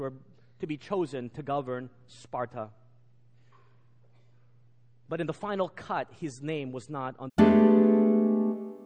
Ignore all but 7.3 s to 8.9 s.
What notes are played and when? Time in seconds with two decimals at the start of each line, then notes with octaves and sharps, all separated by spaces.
7.38 G#3 A3 B3 D4 G4 G#4